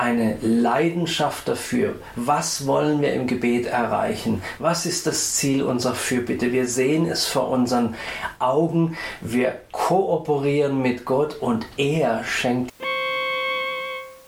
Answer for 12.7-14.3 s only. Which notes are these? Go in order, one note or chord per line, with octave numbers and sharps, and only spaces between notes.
C5 C#6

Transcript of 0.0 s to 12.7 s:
eine Leidenschaft dafür. Was wollen wir im Gebet erreichen? Was ist das Ziel unserer Fürbitte? Wir sehen es vor unseren Augen. Wir kooperieren mit Gott und er schenkt